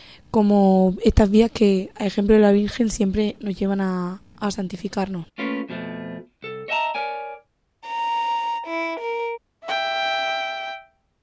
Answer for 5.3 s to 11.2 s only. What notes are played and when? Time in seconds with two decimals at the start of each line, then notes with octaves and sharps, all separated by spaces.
5.38 A3 A#3 C#4 F4 B4 C#5
5.69 F2 B2 F3 A3
6.42 C2 A4
6.68 C#5 D#5 E5 G5 A5 A#5
6.95 A#4 C#5 D5 G#5
7.87 A#5
8.67 E4
9.00 A#4
9.64 E5 G5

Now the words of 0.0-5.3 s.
como estas vías que, a ejemplo de la Virgen, siempre nos llevan a, a santificarnos,